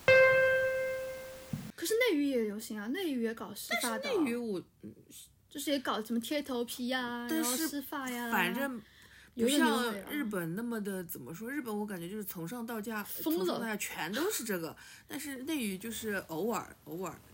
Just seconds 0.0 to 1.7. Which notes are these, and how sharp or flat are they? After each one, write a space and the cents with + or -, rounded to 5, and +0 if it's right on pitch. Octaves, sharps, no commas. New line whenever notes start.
C5 +0